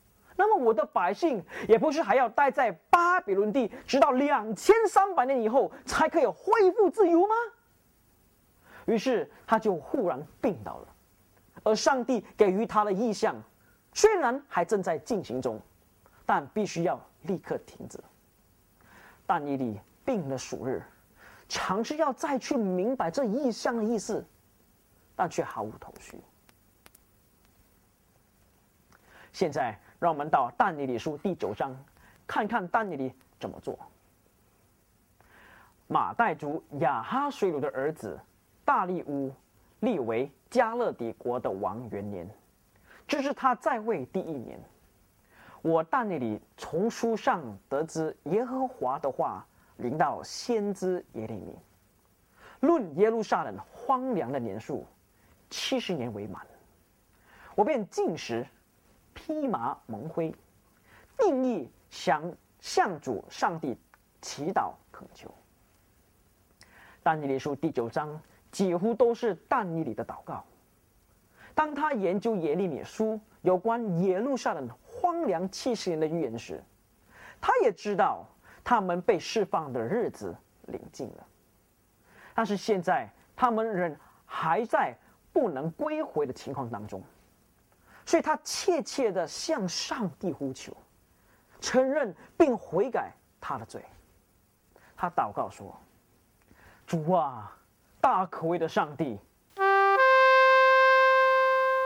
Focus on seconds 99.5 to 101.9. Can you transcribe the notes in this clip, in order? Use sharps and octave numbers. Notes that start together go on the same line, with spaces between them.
G4
C5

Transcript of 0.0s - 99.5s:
那么我的百姓也不是还要待在巴比伦地，直到两千三百年以后才可以恢复自由吗？于是他就忽然病倒了，而上帝给予他的意象，虽然还正在进行中，但必须要立刻停止。但伊利病了数日，尝试要再去明白这意象的意思，但却毫无头绪。现在，让我们到但尼里书第九章，看看但尼里怎么做。马代族亚哈水鲁的儿子大利乌立为加勒底国的王元年，这是他在位第一年。我但尼里从书上得知耶和华的话临到先知耶利米，论耶路撒冷荒凉的年数，七十年为满。我便进食，披麻蒙灰，定义向向主上帝祈祷恳求。但以理书第九章几乎都是但以理的祷告。当他研究耶利米书有关耶路撒冷荒凉七十年的预言时，他也知道他们被释放的日子临近了。但是现在他们仍还在不能归回的情况当中，所以他切切的向上帝呼求，承认并悔改他的罪。他祷告说：“主啊，大可畏的上帝，